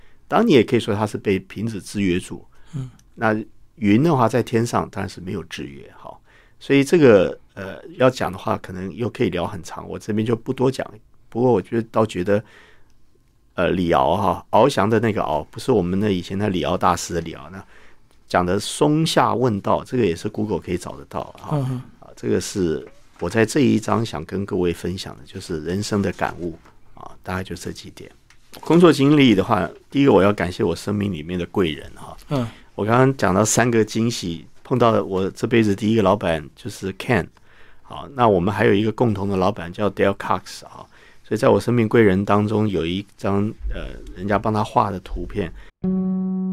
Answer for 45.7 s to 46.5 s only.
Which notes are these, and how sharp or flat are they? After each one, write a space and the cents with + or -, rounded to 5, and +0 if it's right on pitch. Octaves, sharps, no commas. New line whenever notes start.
F#3 +20